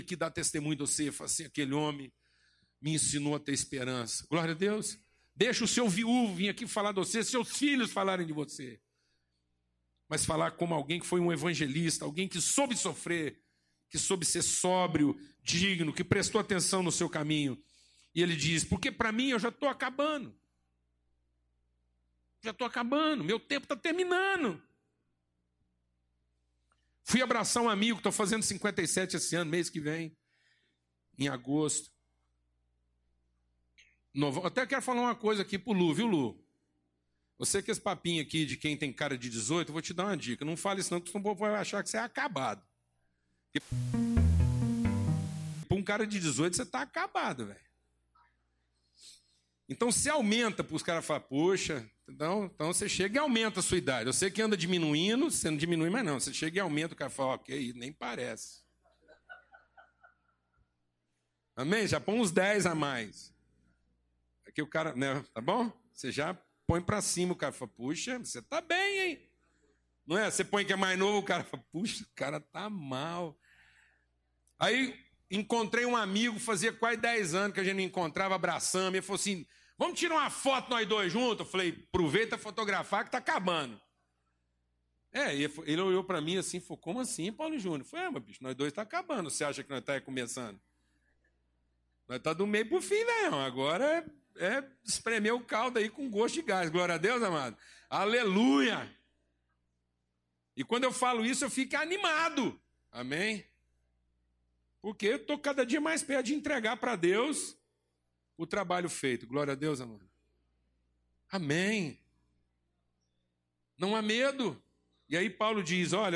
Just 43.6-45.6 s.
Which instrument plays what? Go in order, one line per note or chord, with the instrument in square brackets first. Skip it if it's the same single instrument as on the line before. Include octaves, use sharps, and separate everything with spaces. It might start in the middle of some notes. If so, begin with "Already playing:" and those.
[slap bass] B2
A#3
E2
B2
A#3
G2
D#3